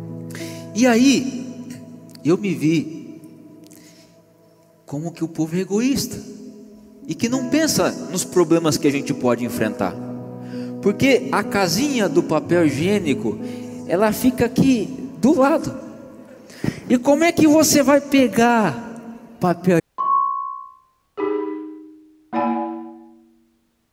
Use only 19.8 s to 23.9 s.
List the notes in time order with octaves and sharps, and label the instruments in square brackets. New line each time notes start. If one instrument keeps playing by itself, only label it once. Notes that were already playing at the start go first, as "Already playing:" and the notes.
[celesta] C6 C#6
[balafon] D#4 G4 G#4
A#3 E4 D5 F#5 G#5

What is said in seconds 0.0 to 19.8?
E aí, eu me vi como que o povo é egoísta e que não pensa nos problemas que a gente pode enfrentar. Porque a casinha do papel higiênico, ela fica aqui do lado. E como é que você vai pegar papel